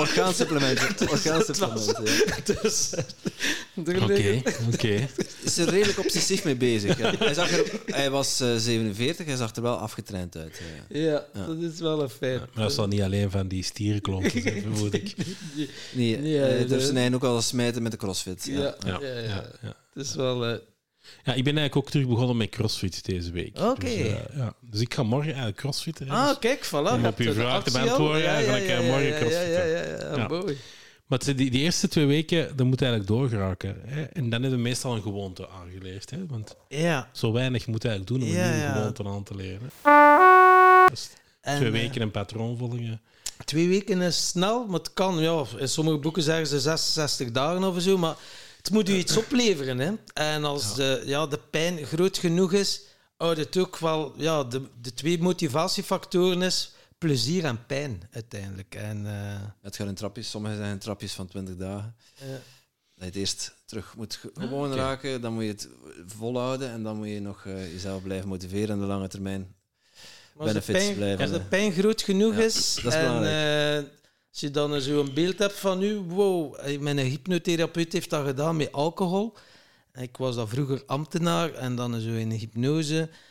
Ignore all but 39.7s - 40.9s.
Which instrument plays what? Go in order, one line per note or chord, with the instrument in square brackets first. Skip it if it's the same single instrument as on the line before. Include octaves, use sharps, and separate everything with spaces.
[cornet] D4
F#4